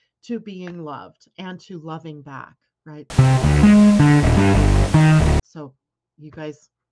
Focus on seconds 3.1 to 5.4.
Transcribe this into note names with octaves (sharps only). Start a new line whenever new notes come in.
C3
D2
G#3
D3
D#1
G2
G1
D#3
D1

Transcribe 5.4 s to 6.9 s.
So, you guys,